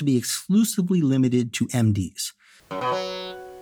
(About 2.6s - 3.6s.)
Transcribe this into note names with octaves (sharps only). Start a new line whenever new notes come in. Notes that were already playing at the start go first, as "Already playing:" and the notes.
F#2
B2
F#3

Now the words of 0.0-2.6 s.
to be exclusively limited to MDs.